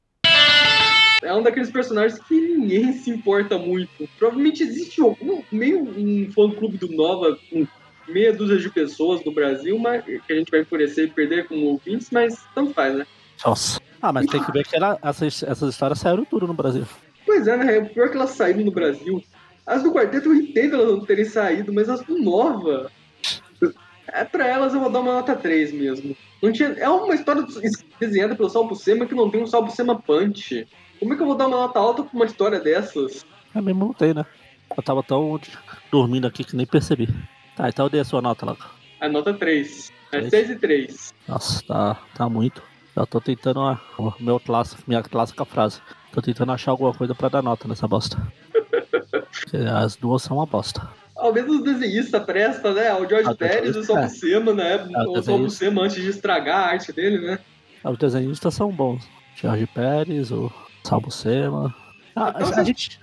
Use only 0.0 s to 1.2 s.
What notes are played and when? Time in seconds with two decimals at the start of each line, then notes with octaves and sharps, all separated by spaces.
0.25 E4
0.34 D4
0.49 D4
0.65 A4
0.81 A4